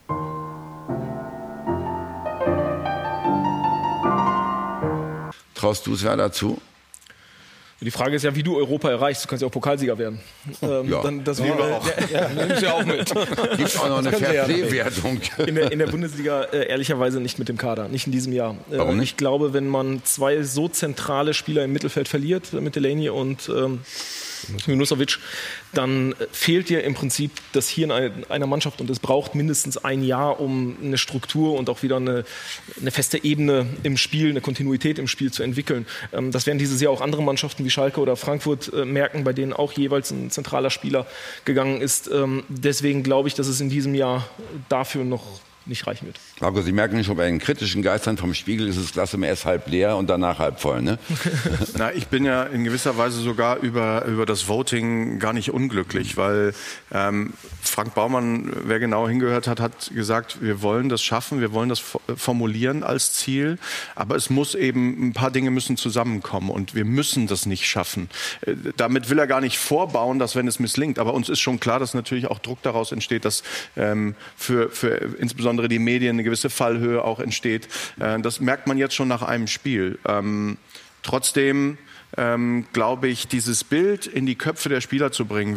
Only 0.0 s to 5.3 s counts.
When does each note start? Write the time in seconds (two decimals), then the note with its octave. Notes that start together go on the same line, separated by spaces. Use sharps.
0.09 D#2 D#3 C6
0.88 D2 C3 F3
1.67 F2 C3 F3 A#5
1.86 A5
2.26 D#5
2.41 C5
2.46 F2 D3 F3 D5
2.58 D5
2.66 D#5
2.85 G5
3.04 A5
3.24 G2 D3 F3 A5
3.44 A#5
3.64 A5
3.83 A#5
4.03 C2 C3 F3 D6
4.11 C6
4.18 A#5
4.26 C6
4.82 D#2 D#3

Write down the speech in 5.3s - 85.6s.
Traust du es Werder zu? Die Frage ist ja, wie du Europa erreichst. Du kannst ja auch Pokalsieger werden. Ähm, ja. Dann, das wäre auch. Ja, ja, ja auch mit. Gibt auch noch eine Fairplay-Wertung. In, in, der Bundesliga äh, ehrlicherweise nicht mit dem Kader, nicht in diesem Jahr. Äh, Warum nicht? Ich glaube, wenn man zwei so zentrale Spieler im Mittelfeld verliert, mit Delaney und ähm, Minusovic, dann fehlt dir im Prinzip das Hirn einer Mannschaft und es braucht mindestens ein Jahr, um eine Struktur und auch wieder eine, eine feste Ebene im Spiel, eine Kontinuität im Spiel zu entwickeln. Ähm, das werden dieses Jahr auch andere Mannschaften wie Schalke oder Frankfurt äh, merken, bei denen auch jeweils ein zentraler Spieler gegangen ist. Ähm, deswegen glaube ich, dass es in diesem Jahr dafür noch nicht reichen wird. Marco, Sie merken schon, bei den kritischen Geistern vom Spiegel ist das Glas immer erst halb leer und danach halb voll, ne? Na, ich bin ja in gewisser Weise sogar über, über das Voting gar nicht unglücklich, weil ähm, Frank Baumann, wer genau hingehört hat, hat gesagt, wir wollen das schaffen, wir wollen das formulieren als Ziel, aber es muss eben, ein paar Dinge müssen zusammenkommen und wir müssen das nicht schaffen. Äh, damit will er gar nicht vorbauen, dass wenn es misslingt, aber uns ist schon klar, dass natürlich auch Druck daraus entsteht, dass ähm, für, für insbesondere insbesondere die Medien eine gewisse Fallhöhe auch entsteht. Äh, das merkt man jetzt schon nach einem Spiel. Ähm, trotzdem ähm, glaube ich, dieses Bild in die Köpfe der Spieler zu bringen.